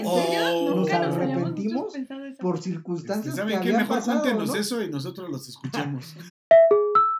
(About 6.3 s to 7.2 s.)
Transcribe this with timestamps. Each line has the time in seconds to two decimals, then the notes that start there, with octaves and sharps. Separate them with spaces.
6.51 E5
6.71 G#4
6.95 E6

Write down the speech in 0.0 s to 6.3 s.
¿en momento serio? Oh. Nunca Nos arrepentimos por Este, circunstancias que ¿Saben qué? habían Mejor pasado, cuéntenos ¿no? eso y nosotros los escuchamos.